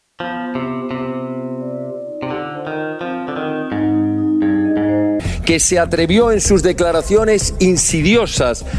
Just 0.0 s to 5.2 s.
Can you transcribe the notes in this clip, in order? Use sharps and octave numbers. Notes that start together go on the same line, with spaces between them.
F3 B3
F4
C3
F4
C3 B3
B3
F4
D5
D5
D#4
C3
D3 F4
C5
D#3
F4
F3 C4
D3 C4
D#3
C4
G#2 D#4
D#4
D#4
G2 G#4
D#5
G#2
C5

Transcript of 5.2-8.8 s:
que se atrevió en sus declaraciones insidiosas